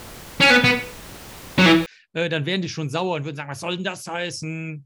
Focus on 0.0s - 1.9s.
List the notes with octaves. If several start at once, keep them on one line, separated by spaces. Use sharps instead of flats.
C#4
B3
B3
F#3
E3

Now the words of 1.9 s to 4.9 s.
äh, dann werden die schon sauer und würden sagen, was soll denn das heißen?